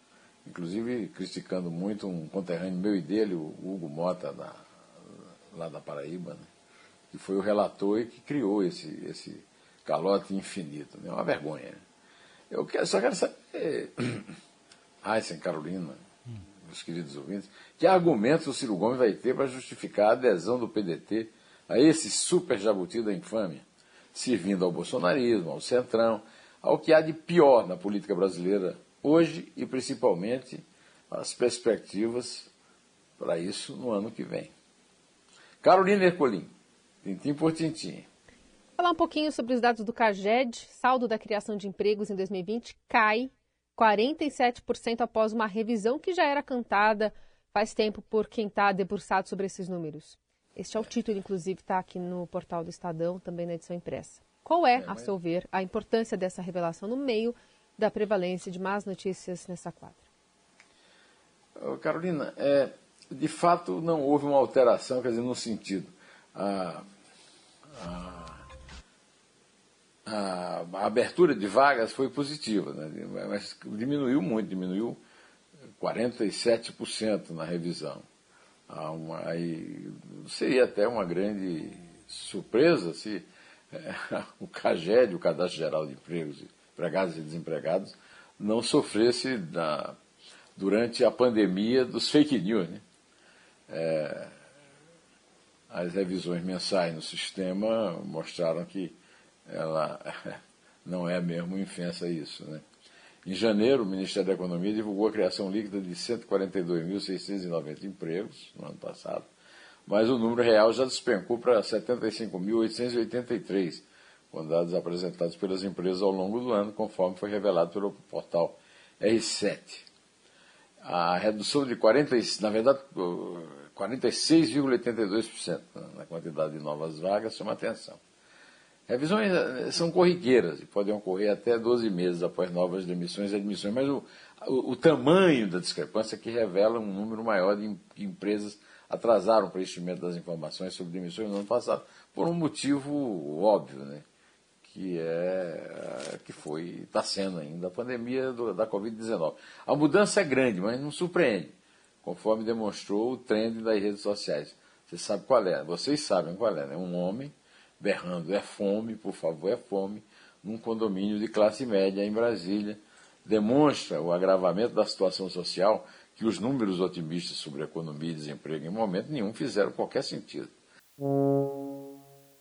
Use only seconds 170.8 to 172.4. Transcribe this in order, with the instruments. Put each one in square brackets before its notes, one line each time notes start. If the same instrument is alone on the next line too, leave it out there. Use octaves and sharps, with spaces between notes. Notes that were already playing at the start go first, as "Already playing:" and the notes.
[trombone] C#3